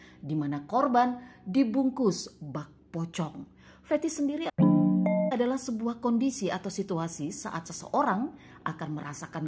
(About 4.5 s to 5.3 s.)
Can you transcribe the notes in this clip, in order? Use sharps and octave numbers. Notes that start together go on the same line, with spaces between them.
D#3 F#3 A#3 D4
D#5